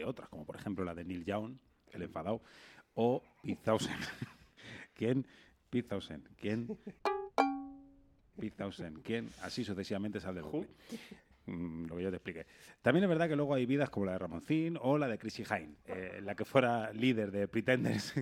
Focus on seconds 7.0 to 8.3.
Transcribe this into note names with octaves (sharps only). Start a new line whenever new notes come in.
G4 G#4
C#4 G5